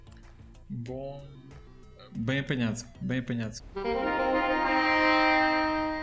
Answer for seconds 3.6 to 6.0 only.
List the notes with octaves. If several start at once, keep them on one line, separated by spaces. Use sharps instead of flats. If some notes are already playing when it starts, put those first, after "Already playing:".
G3
A#3
C4
D#4 F4 A#4
C4
D#4 F4
C4
D#4
C4 D#4